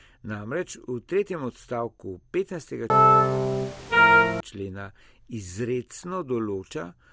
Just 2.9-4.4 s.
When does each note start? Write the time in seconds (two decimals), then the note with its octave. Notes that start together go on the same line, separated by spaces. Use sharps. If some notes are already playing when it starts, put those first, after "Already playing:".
Already playing: C3 G3 A4
3.91 A2 F3 A3 A#4